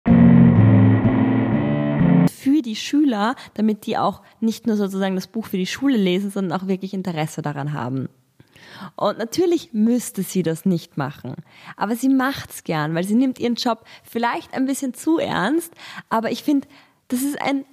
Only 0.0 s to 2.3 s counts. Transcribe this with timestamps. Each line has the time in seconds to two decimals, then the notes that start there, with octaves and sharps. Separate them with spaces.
0.07 F2 C3 F3 A#3
0.55 A2 G3 C4
1.04 A#2 A3 C4
1.52 D3 A3 D4
2.00 D3 F3 C4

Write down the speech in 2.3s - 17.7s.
für die Schüler, damit die auch nicht nur sozusagen das Buch für die Schule lesen, sondern auch wirklich Interesse daran haben. Und natürlich müsste sie das nicht machen. Aber sie macht's gern, weil sie nimmt ihren Job vielleicht ein bisschen zu ernst. Aber ich finde, das ist ein